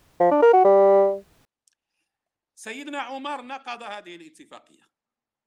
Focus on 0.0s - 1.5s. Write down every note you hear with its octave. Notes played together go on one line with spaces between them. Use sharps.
F3
D4
A#4
F#4
G3